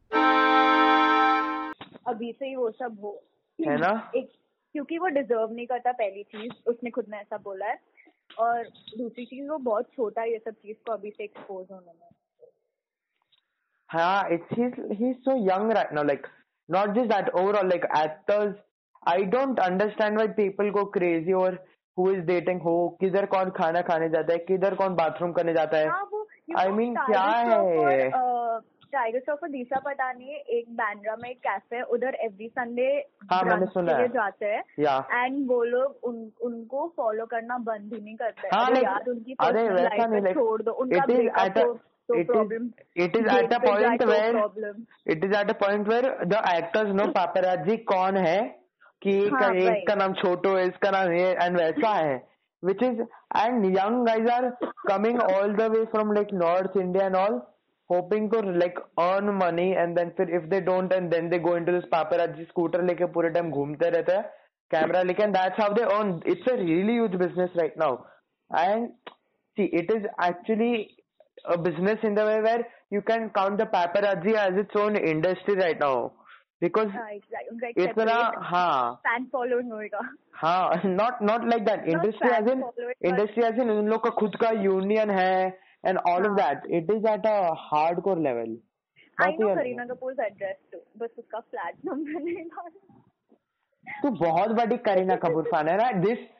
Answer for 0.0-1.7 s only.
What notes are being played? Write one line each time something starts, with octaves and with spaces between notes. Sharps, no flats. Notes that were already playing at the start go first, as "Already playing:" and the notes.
C4 D#4 A4 G5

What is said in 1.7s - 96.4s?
अभी से ही वो सब हो। है ना? एक क्योंकि वो डिजर्व नहीं करता पहली चीज़ उसने खुद ने ऐसा बोला है। और दूसरी चीज़ वो बहुत छोटा है ये सब चीज़ को अभी से एक्सपोज होने में। हाँ it's he's he's so young right now like not just that overall like actors I don't understand why people go crazy over who is dating who किधर कौन खाना खाने जाता है किधर कौन बाथरूम करने जाता है। हाँ वो मीन क्या है? टाइगर श्रॉफ और दिशा पटानी एक बैंड्रा में एक कैफ़े है उधर एवरी संडे हाँ, मैंने सुना है। जाते हैं। एंड वो लोग उन, उनको फॉलो करना बंद ही नहीं करते। हाँ, अरे यार उनकी अरे personal वैसा नहीं छोड़ दो। उनका it is breakup at a- तो problem it is at a point तो where- problem it is at a point where the actors know paparazzi कौन है? कि हाँ, एक का नाम छोटो है इसका नाम ये एंड वैसा है। which is and young guys are coming all the way from like north India and all hoping to like earn money and then फिर if they don't and then they go into this paparazzi scooter लेके पूरे time घूमते रहते हैं camera लेके and that's how they earn it's a really huge business right now and see it is actually a business in the way where you can count the paparazzi as its own industry right now Because इतना हाँ. Fan following होगा. हाँ not not like that industry as in industry as in उन लोग का खुद का union है and all of that it is at a hardcore level Kareena तू बहुत बड़ी करीना कपूर फ़ैन है ना this